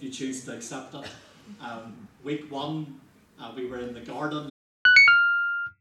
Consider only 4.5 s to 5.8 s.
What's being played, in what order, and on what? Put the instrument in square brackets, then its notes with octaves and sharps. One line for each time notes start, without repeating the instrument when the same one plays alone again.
[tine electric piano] F#6
C#7
F6